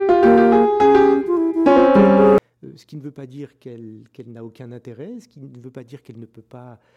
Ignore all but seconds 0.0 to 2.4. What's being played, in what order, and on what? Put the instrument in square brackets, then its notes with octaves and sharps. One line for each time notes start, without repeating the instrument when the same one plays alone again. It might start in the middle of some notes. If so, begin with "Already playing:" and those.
Already playing: [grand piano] G4
F4
[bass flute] A#3 [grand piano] G4
[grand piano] G4
G#4
[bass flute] C#4 [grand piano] G#4
[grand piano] G4
[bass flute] F4
E4
E4
[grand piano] C#4 [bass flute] F4
[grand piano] C4
[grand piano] G3 [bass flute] G#4
[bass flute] G4
G#4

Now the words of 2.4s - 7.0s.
ce qui ne veut pas dire qu'elle n'a aucun intérêt, ce qui ne veut pas dire qu'elle ne peut pas